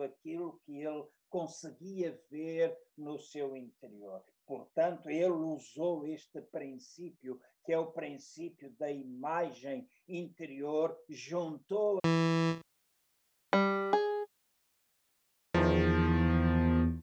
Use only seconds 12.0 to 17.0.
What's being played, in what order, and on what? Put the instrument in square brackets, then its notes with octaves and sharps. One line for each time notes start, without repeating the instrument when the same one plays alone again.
[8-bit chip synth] E3
[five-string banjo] G3
G#4
[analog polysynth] E2 [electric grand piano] D#3 F3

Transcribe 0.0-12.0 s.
aquilo que ele conseguia ver no seu interior. Portanto, ele usou este princípio, que é o princípio da imagem interior, juntou